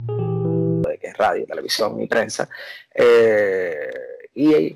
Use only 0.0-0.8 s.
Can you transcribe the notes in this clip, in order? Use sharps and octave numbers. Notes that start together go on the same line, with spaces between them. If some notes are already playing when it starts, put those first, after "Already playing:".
Already playing: A#2
G#4
E3 G4
E3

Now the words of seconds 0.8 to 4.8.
de que es radio, televisión y prensa, eh, y